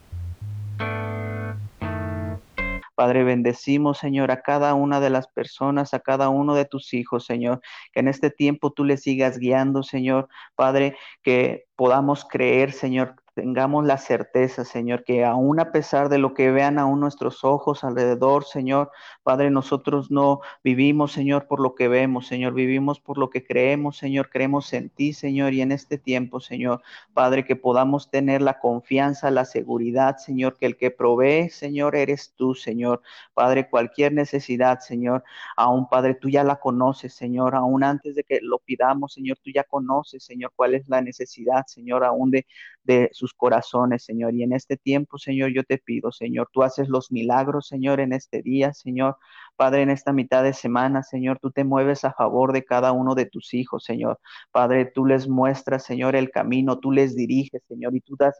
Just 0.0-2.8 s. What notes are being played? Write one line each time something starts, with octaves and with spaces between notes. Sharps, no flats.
F2
G#2
A3 B3 D4
F#2 A2 D#3 A3
D#1 F#2 C5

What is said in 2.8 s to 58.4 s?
Padre, bendecimos, Señor, a cada una de las personas, a cada uno de tus hijos, Señor, que en este tiempo tú le sigas guiando, Señor. Padre, que podamos creer, Señor, tengamos la certeza, Señor, que aún a pesar de lo que vean aún nuestros ojos alrededor, Señor, Padre, nosotros no vivimos, Señor, por lo que vemos, Señor, vivimos por lo que creemos, Señor, creemos en ti, Señor, y en este tiempo, Señor, Padre, que podamos tener la confianza, la seguridad, Señor, que el que provee, Señor, eres tú, Señor, Padre, cualquier necesidad, Señor, aún, Padre, tú ya la conoces, Señor, aún antes de que lo pidamos, Señor, tú ya conoces, Señor, cuál es la necesidad, Señor, aún de, de sus corazones, Señor. Y en este tiempo, Señor, yo te pido, Señor, tú haces los milagros, Señor, en este día, Señor. Padre, en esta mitad de semana, Señor, tú te mueves a favor de cada uno de tus hijos, Señor. Padre, tú les muestras, Señor, el camino, tú les diriges, Señor, y tú das